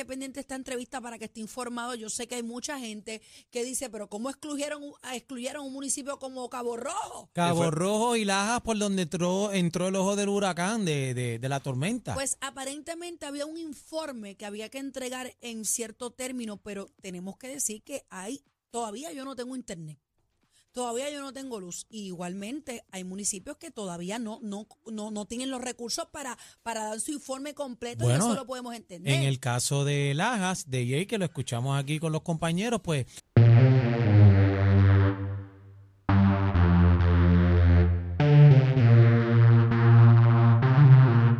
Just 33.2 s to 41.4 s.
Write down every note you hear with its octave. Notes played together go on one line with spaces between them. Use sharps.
A#2
C3
A#2
G#2
G2
G2
F2
F2
D3
C3
C3
A#2
A#2
C3
D3
C3
A#2